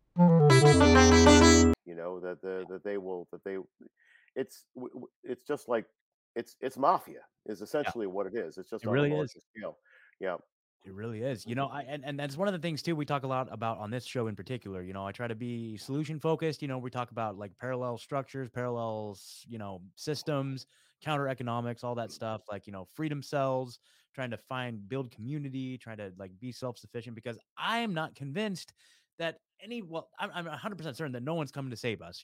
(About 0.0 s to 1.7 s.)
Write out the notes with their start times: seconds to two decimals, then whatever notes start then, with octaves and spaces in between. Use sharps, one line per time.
0.18 F3
0.29 E3
0.39 D3
0.50 C3 E4
0.61 D3 E4
0.73 F2
0.80 E2 D4
0.95 C4
1.11 E4
1.26 D4
1.41 E4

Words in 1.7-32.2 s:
You know that the, that they will that they, it's it's just like it's it's mafia is essentially what it is. It's just It on really a is. scale. Yeah, It really is. You know, mm-hmm. I and, and that's one of the things too we talk a lot about on this show in particular. You know, I try to be solution focused. You know, we talk about like parallel structures, parallels, you know, systems, counter economics, all that stuff, like, you know, freedom cells, trying to find build community, trying to like be self-sufficient because I am not convinced that any well, I'm, I'm 100% certain that no one's coming to save us.